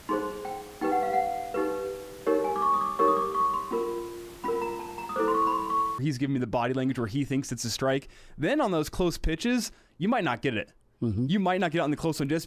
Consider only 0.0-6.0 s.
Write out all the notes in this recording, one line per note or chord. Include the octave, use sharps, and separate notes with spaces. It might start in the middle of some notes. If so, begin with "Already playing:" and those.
D#4 G#4 C5 C6
G5
D#4 G4 B4 G5
F#5
F5
F#5
D#4 G4 B4
D#4 G4 A#4 C#5
G#5
D6
C#6
D#6
D6
D#4 G4 A#4 C#5 C#6
D#6
D6
C#6
C6
C#4 F4 A#4
C#4 F4 A#4 B5
A#5
A5
A#5
D#6
E4 A4 C5 D6
C6
C#6
B5
C6
C#6